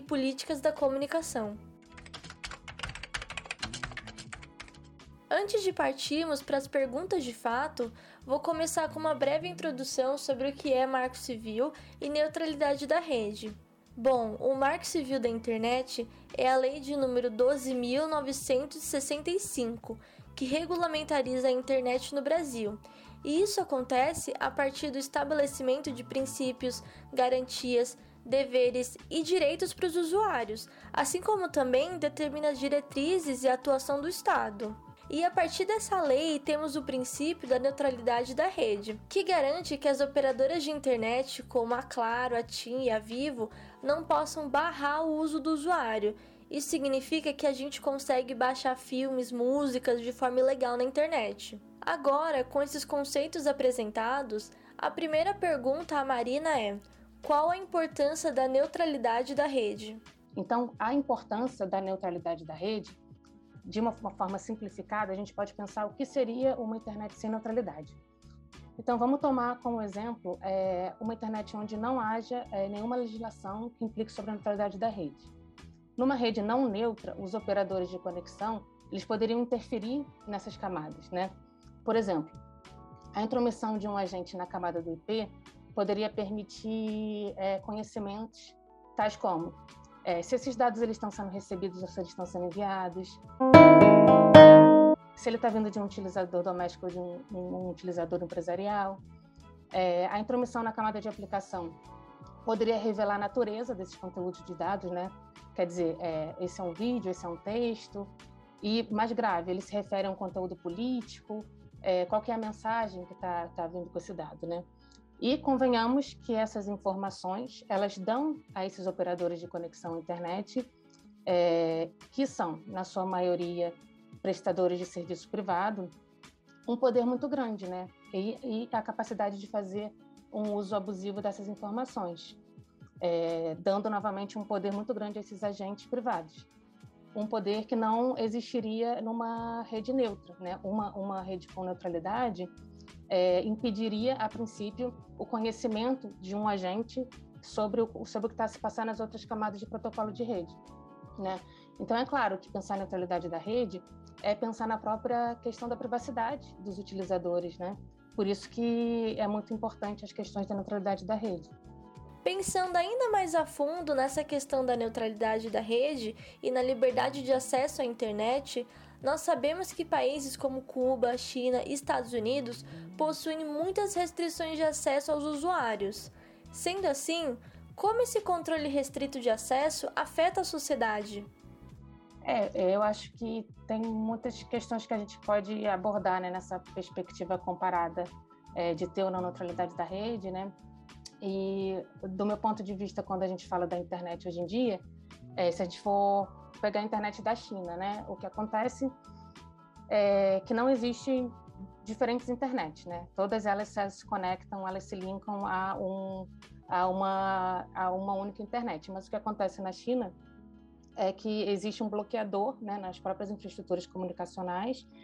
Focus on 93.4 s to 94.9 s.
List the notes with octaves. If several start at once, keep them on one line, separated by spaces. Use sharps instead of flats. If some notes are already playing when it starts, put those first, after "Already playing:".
Already playing: C4
D#3 E4
G#3
C4
D#3 D#4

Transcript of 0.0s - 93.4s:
Políticas da Comunicação. Antes de partirmos para as perguntas de fato, vou começar com uma breve introdução sobre o que é Marco Civil e neutralidade da rede. Bom, o Marco Civil da Internet é a lei de número 12.965, que regulamentariza a internet no Brasil. E isso acontece a partir do estabelecimento de princípios, garantias, deveres e direitos para os usuários, assim como também determina as diretrizes e a atuação do Estado. E a partir dessa lei, temos o princípio da neutralidade da rede, que garante que as operadoras de internet, como a Claro, a TIM e a Vivo, não possam barrar o uso do usuário. Isso significa que a gente consegue baixar filmes, músicas de forma ilegal na internet. Agora, com esses conceitos apresentados, a primeira pergunta à Marina é: qual a importância da neutralidade da rede? Então, a importância da neutralidade da rede de uma, uma forma simplificada, a gente pode pensar o que seria uma internet sem neutralidade. Então, vamos tomar como exemplo é, uma internet onde não haja é, nenhuma legislação que implique sobre a neutralidade da rede. Numa rede não neutra, os operadores de conexão eles poderiam interferir nessas camadas, né? Por exemplo, a intromissão de um agente na camada do IP poderia permitir é, conhecimentos tais como é, se esses dados eles estão sendo recebidos ou se eles estão sendo enviados,